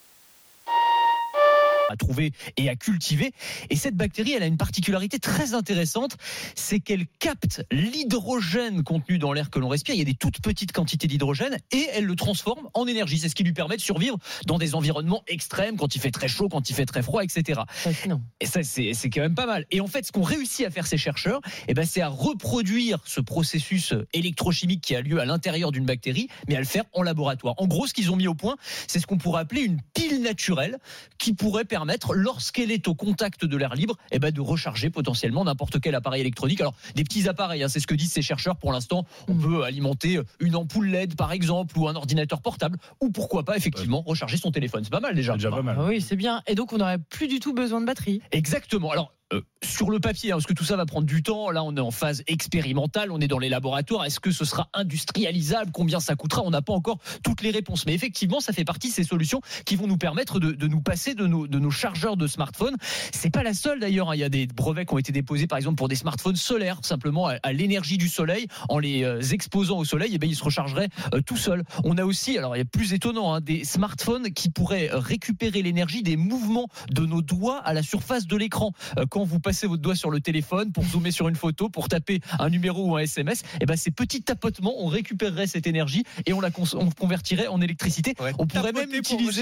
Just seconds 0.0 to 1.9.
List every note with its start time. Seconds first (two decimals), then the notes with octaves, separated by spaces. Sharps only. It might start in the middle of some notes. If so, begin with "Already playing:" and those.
0.69 A#5
1.36 D5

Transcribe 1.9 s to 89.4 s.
à trouver et à cultiver. Et cette bactérie, elle a une particularité très intéressante, c'est qu'elle capte l'hydrogène contenu dans l'air que l'on respire. Il y a des toutes petites quantités d'hydrogène et elle le transforme en énergie. C'est ce qui lui permet de survivre dans des environnements extrêmes, quand il fait très chaud, quand il fait très froid, etc. Et ça, c'est c'est quand même pas mal. Et en fait, ce qu'ont réussi à faire ces chercheurs, eh ben, c'est à reproduire ce processus électrochimique qui a lieu à l'intérieur d'une bactérie, mais à le faire en laboratoire. En gros, ce qu'ils ont mis au point, c'est ce qu'on pourrait appeler une pile naturelle qui pourrait permettre, lorsqu'elle est au contact de l'air libre, eh ben, de recharger potentiellement n'importe quel appareil électronique. Alors, des petits appareils, hein, c'est ce que disent ces chercheurs pour l'instant. On peut alimenter une ampoule LED, par exemple, ou un ordinateur portable, ou pourquoi pas, effectivement, recharger son téléphone. C'est pas mal déjà. déjà pas mal. Oui, c'est bien. Et donc, on n'aurait plus du tout besoin de batterie. Exactement. Alors, euh, sur le papier, hein, parce que tout ça va prendre du temps. Là, on est en phase expérimentale, on est dans les laboratoires. Est-ce que ce sera industrialisable? Combien ça coûtera? On n'a pas encore toutes les réponses. Mais effectivement, ça fait partie de ces solutions qui vont nous permettre de, nous passer de nos, chargeurs de smartphones. C'est pas la seule d'ailleurs. hein. Il y a des brevets qui ont été déposés, par exemple, pour des smartphones solaires, simplement à, l'énergie du soleil, en les euh, exposant au soleil, et ben ils se rechargeraient euh, tout seuls. On a aussi, alors il y a plus étonnant, hein, des smartphones qui pourraient récupérer l'énergie des mouvements de nos doigts à la surface de l'écran. Quand vous passez votre doigt sur le téléphone pour zoomer sur une photo, pour taper un numéro ou un SMS, et ben ces petits tapotements, on récupérerait cette énergie et on la on convertirait en électricité. on pourrait même pour utiliser.